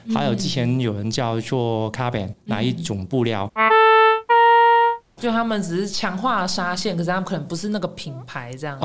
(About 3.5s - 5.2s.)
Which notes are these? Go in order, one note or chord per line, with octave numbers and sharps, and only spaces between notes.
A3
A4
A#4